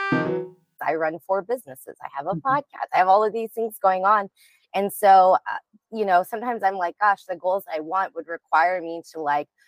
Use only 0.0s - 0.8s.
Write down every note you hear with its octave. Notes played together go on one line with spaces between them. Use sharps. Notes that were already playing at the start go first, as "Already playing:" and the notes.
Already playing: G4
D#3 F3
E3 F#3